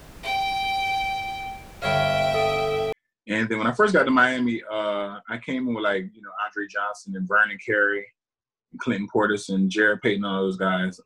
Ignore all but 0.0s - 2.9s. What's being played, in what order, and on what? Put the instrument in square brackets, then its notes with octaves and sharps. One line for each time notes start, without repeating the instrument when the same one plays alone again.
[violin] G5
[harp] G1 C#5 F5 [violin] E5 G5
[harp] A4 D#6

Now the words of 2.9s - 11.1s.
And then when I first got to Miami, uh, I came in with like you know Andre Johnson and Vernon Carey, and Clinton Portis and Jarrett Payton, all those guys.